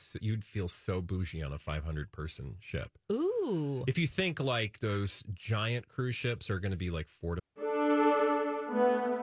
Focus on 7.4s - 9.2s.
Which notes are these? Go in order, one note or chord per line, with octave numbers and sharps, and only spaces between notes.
D4 A4
A3 B3